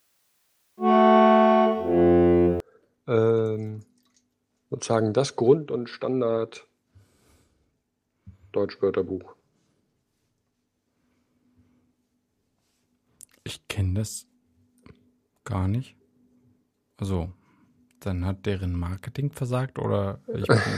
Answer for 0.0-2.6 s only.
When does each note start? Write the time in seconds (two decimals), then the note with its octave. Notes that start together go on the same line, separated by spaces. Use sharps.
0.80 A3 F#4
1.77 F2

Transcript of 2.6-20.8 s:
ähm, sozusagen das Grund- und Standard Deutschwörterbuch. Ich kenne das gar nicht. Also, dann hat deren Marketing versagt oder ich bin,